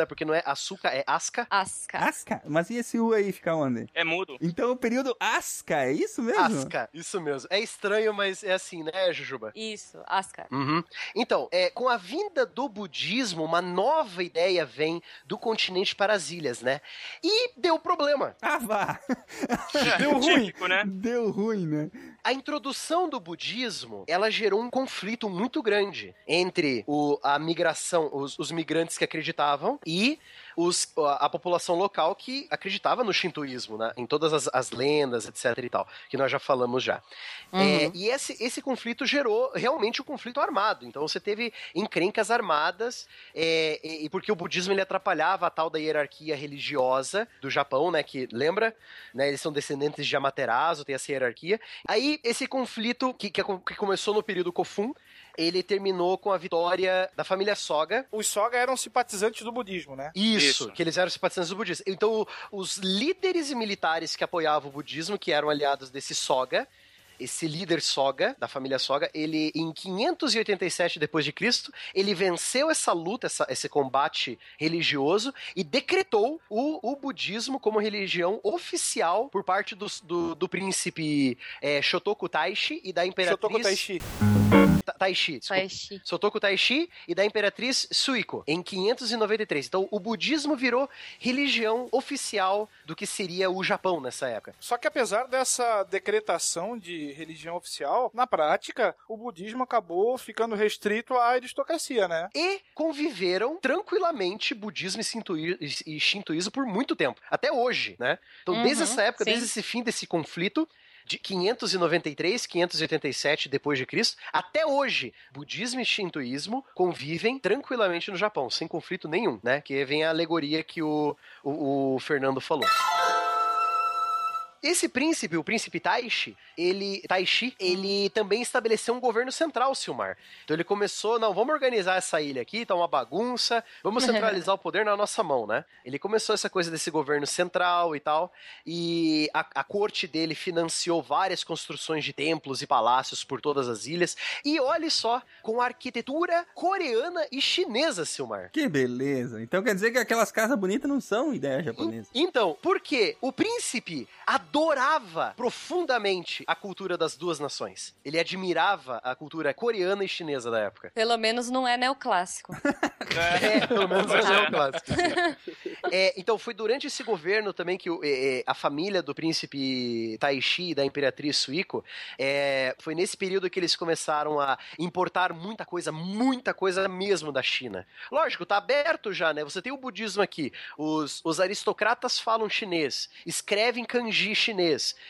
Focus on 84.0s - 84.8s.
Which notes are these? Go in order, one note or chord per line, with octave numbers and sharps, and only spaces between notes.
G#2
A1
G3 D4 F4 A#4 C#5
E2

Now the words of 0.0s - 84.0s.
Porque não é açúcar, é asca. Asca. Asca? Mas e esse U aí fica onde? É mudo. Então o período Asca, é isso mesmo? Asca, isso mesmo. É estranho, mas é assim, né, Jujuba? Isso, Asca. Uhum. Então, é, com a vinda do budismo, uma nova ideia vem do continente para as ilhas, né? E deu problema. Ah, vá! Deu ruim. Típico, né? Deu ruim, né? A introdução do budismo, ela gerou um conflito muito grande entre o, a migração, os, os migrantes que acreditavam e os, a, a população local que acreditava no shintoísmo, né? Em todas as, as lendas, etc e tal, que nós já falamos já. É, e esse, esse conflito gerou realmente um conflito armado. Então você teve encrencas armadas, é, e, e porque o budismo ele atrapalhava a tal da hierarquia religiosa do Japão, né? Que lembra, né? Eles são descendentes de Amaterasu, tem essa hierarquia. Aí esse conflito que, que, que começou no período Kofun, ele terminou com a vitória da família Soga. Os Soga eram simpatizantes do budismo, né? Isso, Isso. que eles eram simpatizantes do budismo. Então, os líderes militares que apoiavam o budismo, que eram aliados desse Soga, esse líder Soga, da família Soga, ele em 587 depois de Cristo, ele venceu essa luta, essa- esse combate religioso e decretou o, o budismo como religião oficial por parte dos- do, do, príncipe é, Shotoku Taishi e da imperatriz Shotoku Taishi.